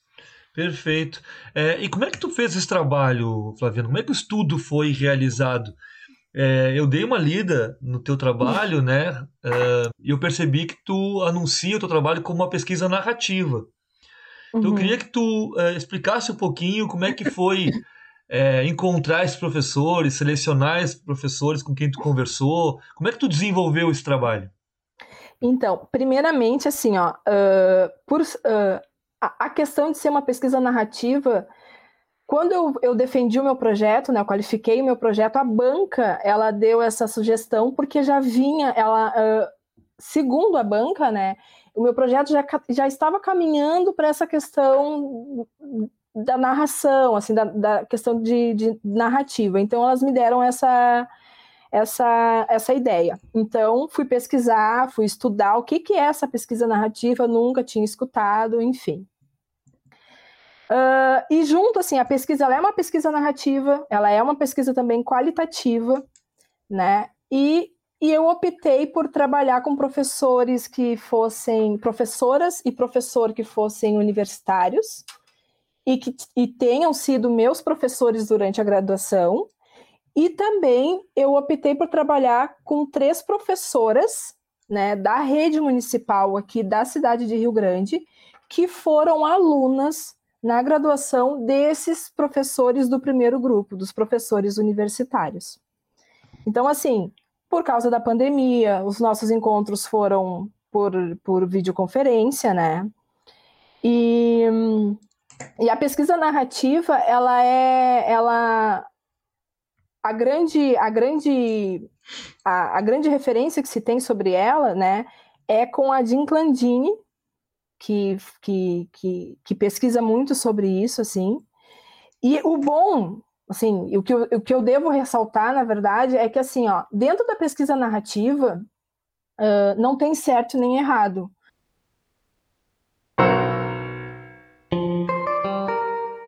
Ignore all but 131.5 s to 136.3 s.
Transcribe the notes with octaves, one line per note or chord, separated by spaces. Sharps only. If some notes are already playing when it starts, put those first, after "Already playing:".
B1 A#4 C5 F#5 A#5 E6
F3
C5
D5
G3
A#4